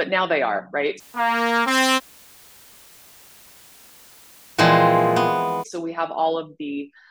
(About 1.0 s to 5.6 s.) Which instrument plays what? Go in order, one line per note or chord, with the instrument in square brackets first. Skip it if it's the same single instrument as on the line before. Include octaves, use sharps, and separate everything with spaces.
[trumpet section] A#3
C4
[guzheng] A#2 E3 F3 G#3 C4
B3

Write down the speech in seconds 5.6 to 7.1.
So we have all of the